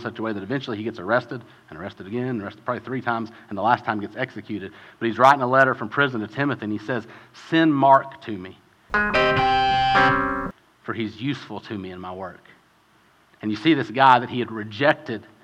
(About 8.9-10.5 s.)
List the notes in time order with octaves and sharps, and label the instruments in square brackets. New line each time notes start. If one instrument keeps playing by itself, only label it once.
[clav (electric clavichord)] G#3
[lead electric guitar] D2 D#5 [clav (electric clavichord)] C4 G4
[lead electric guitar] C3 G5
[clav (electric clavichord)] G3 C4 C#4